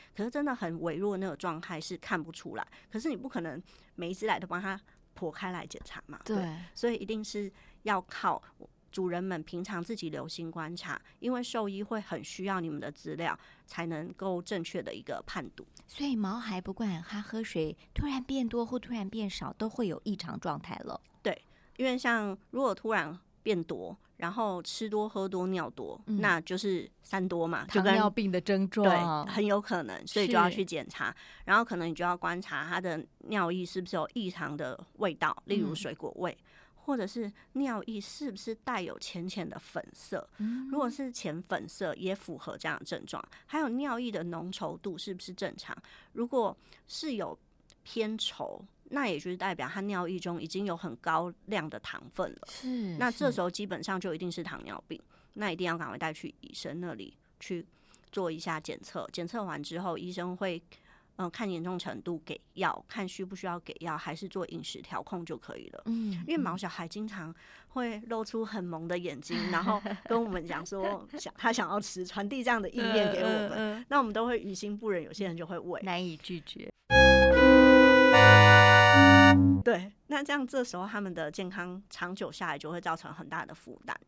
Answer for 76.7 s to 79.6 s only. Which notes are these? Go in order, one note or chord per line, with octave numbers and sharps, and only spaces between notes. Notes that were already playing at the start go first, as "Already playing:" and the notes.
C2 C5 G#5
C4 D#4 B4
G#2 D5 F#5 A#5
G2 C#4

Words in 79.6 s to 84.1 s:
对，那这样这时候他们的健康长久下来就会造成很大的负担。